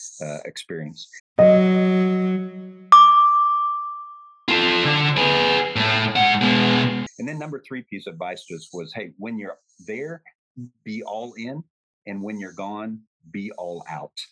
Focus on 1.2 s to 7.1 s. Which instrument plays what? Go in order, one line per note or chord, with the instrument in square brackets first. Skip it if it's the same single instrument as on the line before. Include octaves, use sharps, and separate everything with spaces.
[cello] F#3 [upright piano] D#5
[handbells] D6
[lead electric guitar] F4 A4
D3
G#4 B4
A2 A3
G#2 F#5
B2 G#3